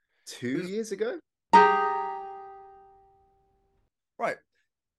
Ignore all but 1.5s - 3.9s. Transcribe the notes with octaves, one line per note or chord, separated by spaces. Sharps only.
G4 G#4 A#5